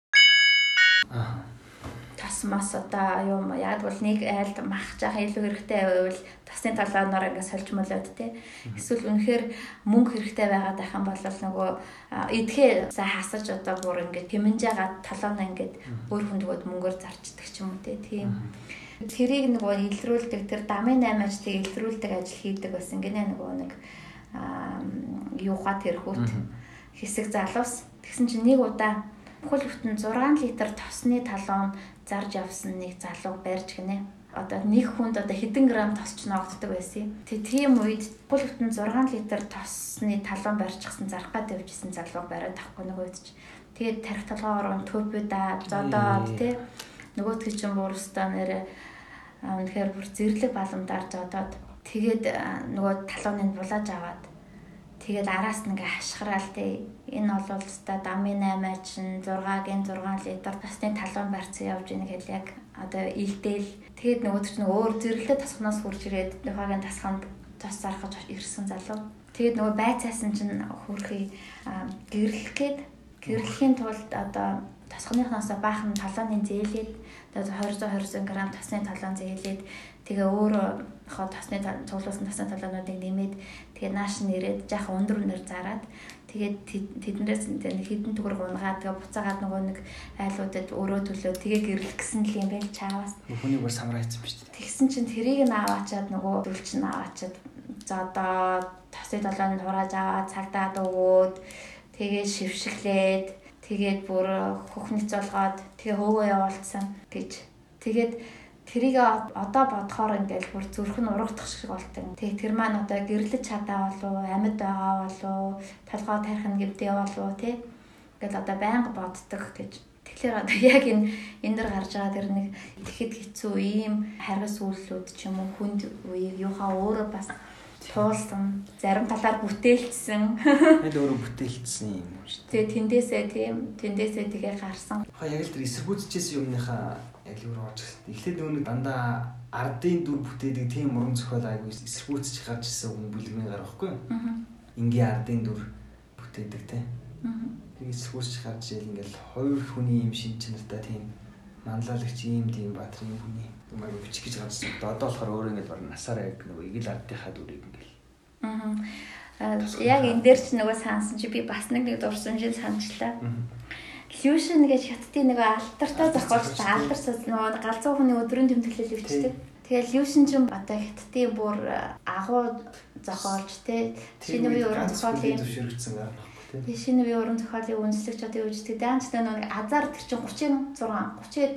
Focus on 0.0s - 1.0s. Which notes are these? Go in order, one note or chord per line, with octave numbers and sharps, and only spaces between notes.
G#6 C#7 F#7
F#6 A#6 C#7 F7